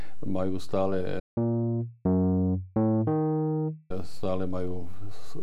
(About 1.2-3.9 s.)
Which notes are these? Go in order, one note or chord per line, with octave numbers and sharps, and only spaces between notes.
A#2
F#2
A2
D#3